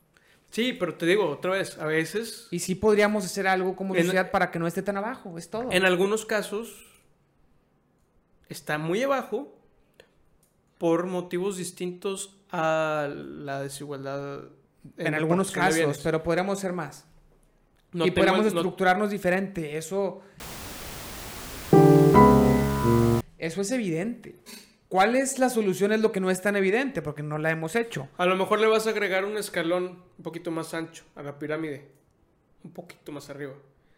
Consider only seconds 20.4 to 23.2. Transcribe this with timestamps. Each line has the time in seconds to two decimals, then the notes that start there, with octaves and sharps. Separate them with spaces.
21.73 D3 E3 G4
22.14 C#2 C3 B3 B5
22.83 A#2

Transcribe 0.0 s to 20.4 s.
Sí, pero te digo otra vez, a veces... Y sí podríamos hacer algo como sociedad para que no esté tan abajo, es todo. En algunos casos está muy abajo por motivos distintos a la desigualdad. En, algunos casos, pero podríamos ser más. y podríamos estructurarnos diferente, eso,